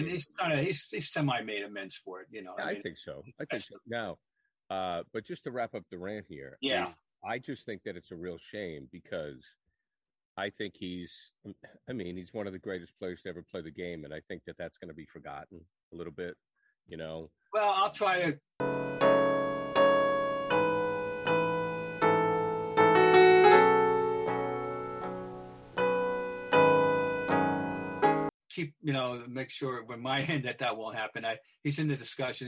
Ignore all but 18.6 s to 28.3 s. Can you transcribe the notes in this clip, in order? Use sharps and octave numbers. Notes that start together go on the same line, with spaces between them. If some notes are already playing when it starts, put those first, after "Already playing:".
Already playing: C#2 C#3 F#3 A3 D#4 B4
C#2 C#3 F#3 A3 D#4 C#5
C#2 C#3 F#3 A3 D#4 C#5
A1 G#2 E3 B4
A1 G#2 E3 B4
A1 G#2 E3 A4
A1 G#2 E3 A4
F#4
F#4
G#4
B1 B2 F#3 C#4 F#4 A4
B1 B2 F#3 C#4 F#4
B1 B2 F#3 C#4 F#4
B1 B2 F#3 C#4 F#4 B4
G#1 F#2 D#3 G#3 C#4 B4
G#1 F#2 D#3 G#3 C#4
D#3 G#3 C#4 G#4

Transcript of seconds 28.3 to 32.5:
keep, you know, make sure when my end that that won't happen. I, he's in the discussion.